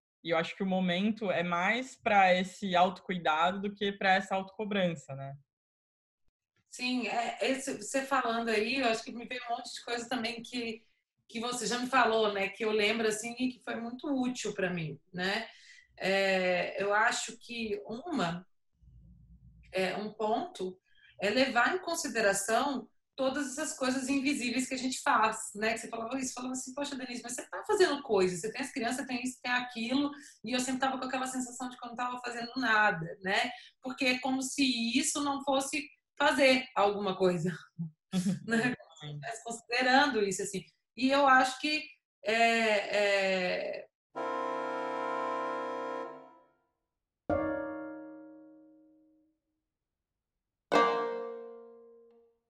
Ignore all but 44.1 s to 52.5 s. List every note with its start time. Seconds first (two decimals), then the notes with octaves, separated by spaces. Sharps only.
44.16 D3 C4 E4 F4 A#4
47.30 D#4 C#5 D5 F5
50.72 A#3 C5 F#5